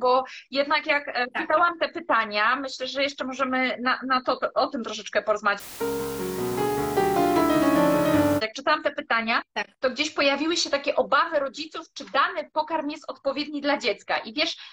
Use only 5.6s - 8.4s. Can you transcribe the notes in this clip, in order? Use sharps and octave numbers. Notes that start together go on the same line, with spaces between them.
C#2 A#4
C#2
F#3
B2
D2 G#4
D2
F#3 G4
D3 F4
D2 E4
D#4
D2
C#4
F3 D4
C#3
D#4
G1 D4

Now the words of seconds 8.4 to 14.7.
Jak czytałam te pytania, Tak. to gdzieś pojawiły się takie obawy rodziców, czy dany pokarm jest odpowiedni dla dziecka. I wiesz,